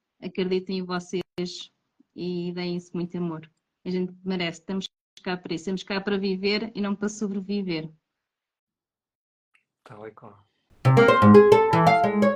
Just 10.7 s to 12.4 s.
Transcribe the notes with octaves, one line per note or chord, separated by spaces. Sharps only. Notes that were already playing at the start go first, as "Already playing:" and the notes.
C3
A#3
C5
G#2
G#4
A4
E3
F5
G#3
C#5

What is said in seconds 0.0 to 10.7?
acreditem em vocês e deem-se muito amor. A gente merece, estamos cá para isso, estamos cá para viver e não para sobreviver. Tal e qual.